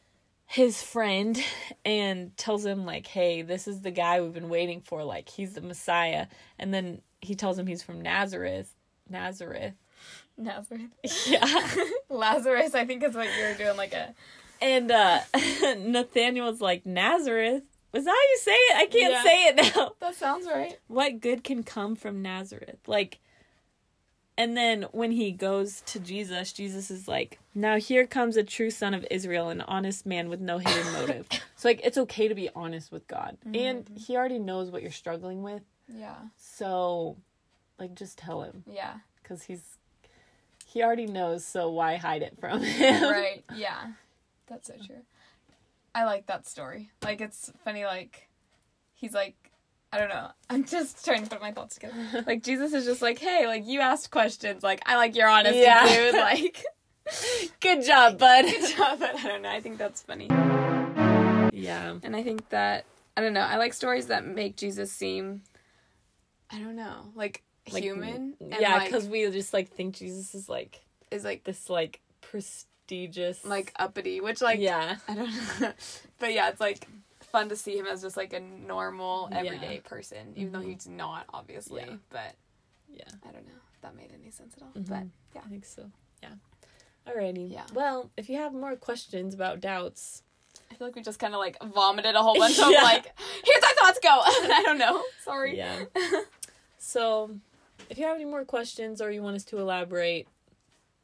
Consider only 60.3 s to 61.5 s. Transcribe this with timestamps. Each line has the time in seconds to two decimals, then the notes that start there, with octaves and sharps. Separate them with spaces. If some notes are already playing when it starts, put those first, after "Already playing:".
Already playing: C#3 E3 C4
60.95 A2 F#3 A3 D#4